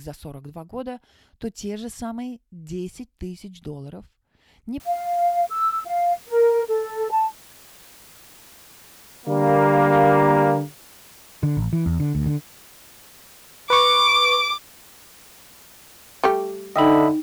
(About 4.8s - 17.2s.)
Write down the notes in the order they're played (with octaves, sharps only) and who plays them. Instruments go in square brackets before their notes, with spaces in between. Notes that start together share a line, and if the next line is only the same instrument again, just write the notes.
[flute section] F5
E6
F5
A#4
A4
A5
[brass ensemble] D3 G3 A#3
[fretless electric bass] D3
A1
E3
E2
D3
D2
D3
[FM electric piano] B4 C#6 [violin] D6
[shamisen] G3 A3 G4
[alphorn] D3 [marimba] D#4 G5 [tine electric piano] D#5 E5 B5